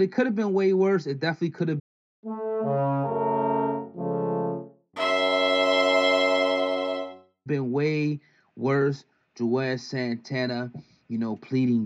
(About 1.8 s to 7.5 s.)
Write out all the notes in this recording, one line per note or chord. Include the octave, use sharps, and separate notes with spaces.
A3
C#3
F#2 C#3 A3 A#4
C#3 F3 G#3 A3
F#2 E5 C6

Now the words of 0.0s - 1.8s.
it could have been way worse. It definitely could have